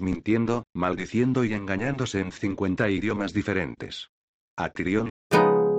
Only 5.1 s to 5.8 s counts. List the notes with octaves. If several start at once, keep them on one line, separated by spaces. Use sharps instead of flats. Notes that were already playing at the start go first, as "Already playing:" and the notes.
C#3 F3 G#3 B3 D#4